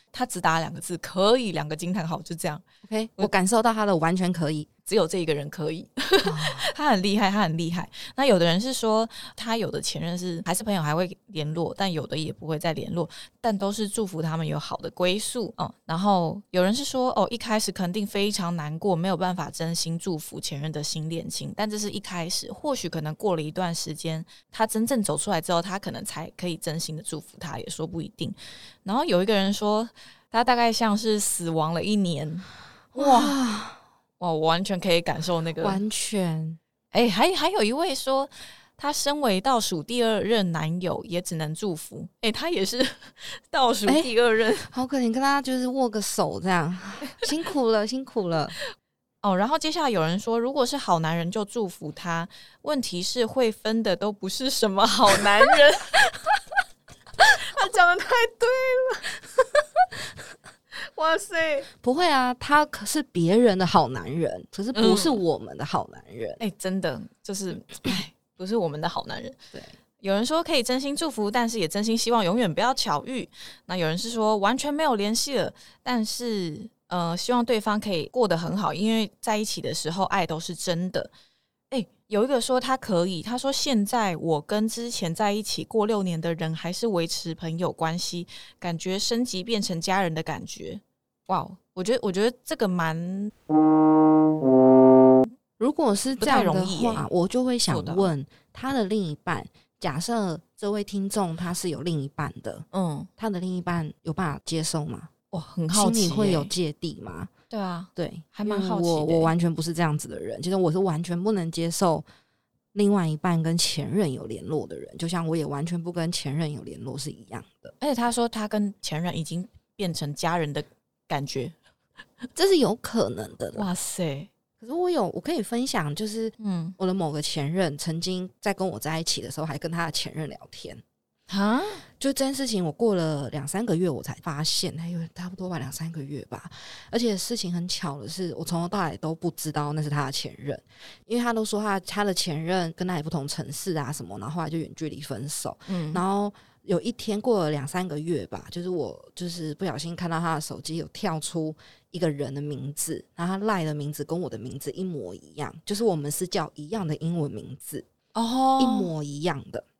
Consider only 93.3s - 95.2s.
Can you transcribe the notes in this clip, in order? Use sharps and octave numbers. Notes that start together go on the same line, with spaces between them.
D#3
C3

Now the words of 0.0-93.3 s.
他只打两个字，可以两个惊叹号，就这样。OK，我感受到他的完全可以。只有这一个人可以，他很厉害，他很厉害。那有的人是说，他有的前任是还是朋友，还会联络，但有的也不会再联络，但都是祝福他们有好的归宿嗯，然后有人是说，哦，一开始肯定非常难过，没有办法真心祝福前任的新恋情，但这是一开始，或许可能过了一段时间，他真正走出来之后，他可能才可以真心的祝福他，也说不一定。然后有一个人说，他大概像是死亡了一年，哇。哇，我完全可以感受那个完全。哎，还还有一位说，他身为倒数第二任男友，也只能祝福。哎，他也是倒数第二任，好可怜，跟他就是握个手这样，辛苦了，辛苦了。哦，然后接下来有人说，如果是好男人就祝福他，问题是会分的都不是什么好男人。他讲的太对了。哇塞，不会啊，他可是别人的好男人，可是不是我们的好男人。哎，真的就是， 哎，不是我们的好男人。对，有人说可以真心祝福，但是也真心希望永远不要巧遇。那有人是说完全没有联系了，但是呃，希望对方可以过得很好，因为在一起的时候爱都是真的。哎，有一个说他可以，他说现在我跟之前在一起过六年的人还是维持朋友关系，感觉升级变成家人的感觉。哇，我觉得我觉得这个蛮，